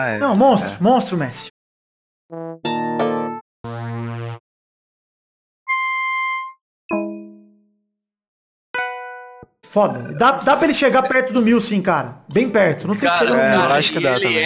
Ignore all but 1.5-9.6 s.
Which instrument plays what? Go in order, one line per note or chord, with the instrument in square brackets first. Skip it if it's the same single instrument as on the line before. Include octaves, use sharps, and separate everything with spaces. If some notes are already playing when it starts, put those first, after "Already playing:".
[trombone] E3
[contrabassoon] A#2 [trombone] D#3 [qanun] A5 A#5
[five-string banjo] F3 A#3 D5 [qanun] A4
[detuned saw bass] A#2
[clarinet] C6
[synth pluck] G#3 E4 D#7
[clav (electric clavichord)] B4 F#5